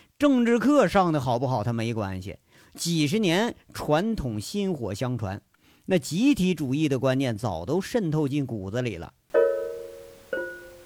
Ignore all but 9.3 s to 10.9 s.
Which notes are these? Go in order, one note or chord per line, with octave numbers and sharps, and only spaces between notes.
F4 A4 A#4 C#5 D#5
F4 C5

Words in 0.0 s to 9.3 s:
政治课上的好不好他没关系，几十年传统薪火相传，那集体主义的观念早都渗透进骨子里了，